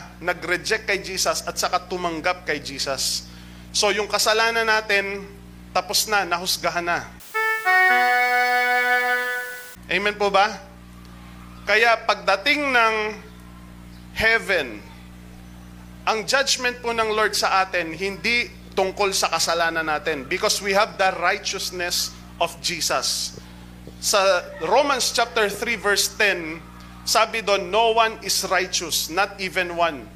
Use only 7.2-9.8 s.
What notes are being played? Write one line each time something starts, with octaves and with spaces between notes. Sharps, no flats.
A4
F#4 F#5
B3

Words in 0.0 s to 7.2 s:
nag-reject kay Jesus at saka tumanggap kay Jesus. So, yung kasalanan natin, tapos na, nahusgahan na.